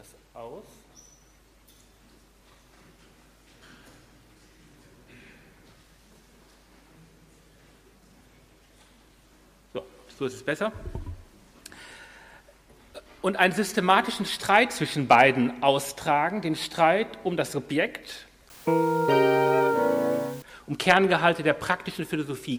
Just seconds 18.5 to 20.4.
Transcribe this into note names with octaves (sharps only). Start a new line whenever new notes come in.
E3 A#4
C#3 G4 D#5 G5 A#5 G6
A2 E3 B3 C#4 D5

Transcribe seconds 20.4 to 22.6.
um Kerngehalte der praktischen Philosophie